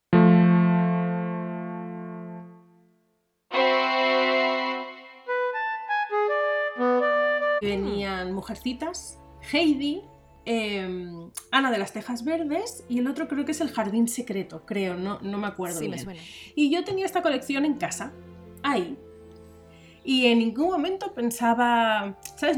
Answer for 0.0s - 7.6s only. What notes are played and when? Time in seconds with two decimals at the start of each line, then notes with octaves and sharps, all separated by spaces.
0.13 F3 A3
3.52 C4 F#4 E5 B5 C7
5.28 B4
5.54 A5
5.89 G#5
6.11 G#4
6.29 D5
6.78 B3
7.01 D5
7.41 D5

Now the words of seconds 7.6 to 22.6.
venían Mujercitas, Heidi, em, Ana de las Tejas Verdes y el otro creo que es El Jardín Secreto, creo, no, no me acuerdo Sí, me bien. suena. Y yo tenía esta colección en casa, ahí. Y en ningún momento pensaba, ¿sabes?